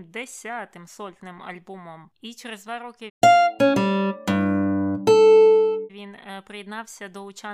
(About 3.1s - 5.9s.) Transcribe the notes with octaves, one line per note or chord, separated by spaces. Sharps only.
F5
C#4
G3
G2
A4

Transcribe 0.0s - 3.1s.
10-тим сольним альбомом. І через два роки